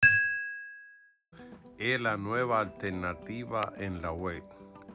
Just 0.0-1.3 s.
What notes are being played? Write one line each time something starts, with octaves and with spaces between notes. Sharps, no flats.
G#6 E7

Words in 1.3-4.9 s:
es la nueva alternativa en la web.